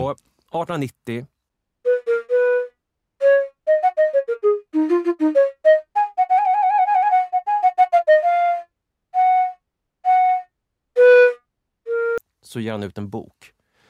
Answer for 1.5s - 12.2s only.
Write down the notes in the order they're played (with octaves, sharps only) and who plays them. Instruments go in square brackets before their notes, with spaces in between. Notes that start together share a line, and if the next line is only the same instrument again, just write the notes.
[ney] B4
A#4
B4
C#5
D#5
F#5
D#5
C#5
A#4
G#4
D#4
F4
F4
D#4
C#5
D#5
G#5
F#5
F#5
G#5
F#5
G#5
F#5
G#5
F#5
G#5
F#5
G#5
F#5
F#5
G#5
F#5
F#5
F5
D#5
F5
F#5
F#5
B4
A#4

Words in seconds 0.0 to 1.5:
Och 1890